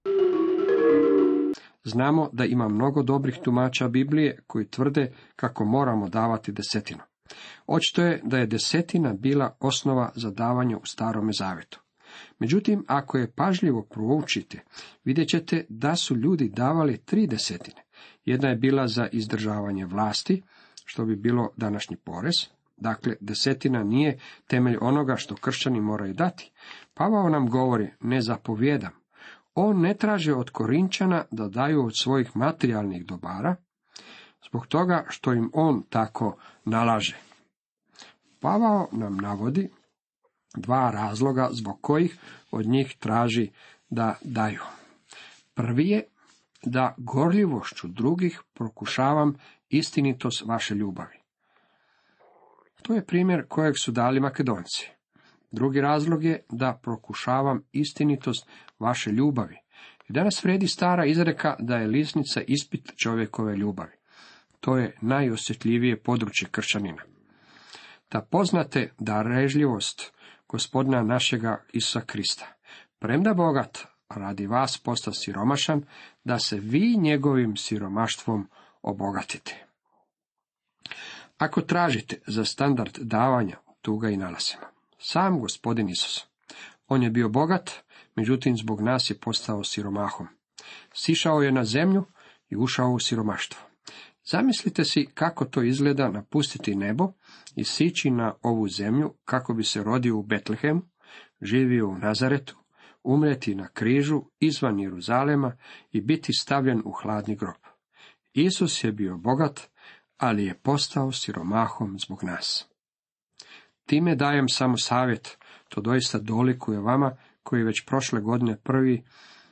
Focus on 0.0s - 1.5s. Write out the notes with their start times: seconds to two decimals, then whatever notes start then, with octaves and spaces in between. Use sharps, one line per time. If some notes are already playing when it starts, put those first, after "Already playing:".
0.06 G4
0.19 F#4
0.33 E4
0.48 F#4
0.58 G4
0.69 A#4
0.78 E4
0.89 D4
1.03 G4
1.18 F#4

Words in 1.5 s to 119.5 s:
Znamo da ima mnogo dobrih tumača Biblije koji tvrde kako moramo davati desetinu. Očito je da je desetina bila osnova za davanje u starome zavetu. Međutim, ako je pažljivo proučite, vidjet ćete da su ljudi davali tri desetine. Jedna je bila za izdržavanje vlasti, što bi bilo današnji porez. Dakle, desetina nije temelj onoga što kršćani moraju dati. Pavao nam govori, ne zapovjedam. On ne traže od Korinčana da daju od svojih materijalnih dobara, zbog toga što im on tako nalaže. Pavao nam navodi dva razloga zbog kojih od njih traži da daju. Prvi je da gorljivošću drugih prokušavam istinitost vaše ljubavi. To je primjer kojeg su dali makedonci. Drugi razlog je da prokušavam istinitost vaše ljubavi. I danas vredi stara izreka da je lisnica ispit čovjekove ljubavi. To je najosjetljivije područje kršćanina. Da poznate da režljivost gospodina našega Isusa Krista, premda bogat, radi vas posta siromašan, da se vi njegovim siromaštvom obogatite. Ako tražite za standard davanja, tu ga i nalazimo. Sam gospodin Isus. On je bio bogat, međutim zbog nas je postao siromahom. Sišao je na zemlju i ušao u siromaštvo. Zamislite si kako to izgleda napustiti nebo i sići na ovu zemlju kako bi se rodio u Betlehemu, živio u Nazaretu, umreti na križu izvan Jeruzalema i biti stavljen u hladni grob. Isus je bio bogat, ali je postao siromahom zbog nas. Time dajem samo savjet, to doista dolikuje vama koji već prošle godine prvi